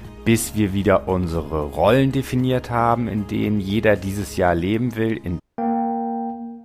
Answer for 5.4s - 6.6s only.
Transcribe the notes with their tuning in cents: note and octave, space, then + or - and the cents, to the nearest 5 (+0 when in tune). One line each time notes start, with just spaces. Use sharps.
A#3 +0 G5 +0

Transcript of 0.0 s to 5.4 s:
bis wir wieder unsere Rollen definiert haben, in denen jeder dieses Jahr leben will, in